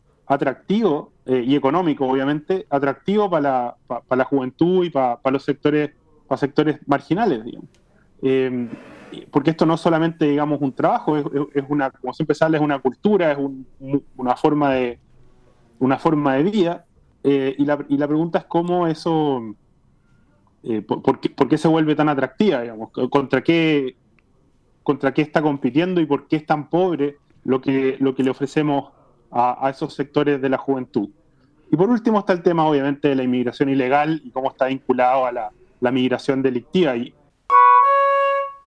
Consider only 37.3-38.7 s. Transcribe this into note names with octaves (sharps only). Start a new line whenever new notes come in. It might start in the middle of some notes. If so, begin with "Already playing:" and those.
B4 C#6
C#5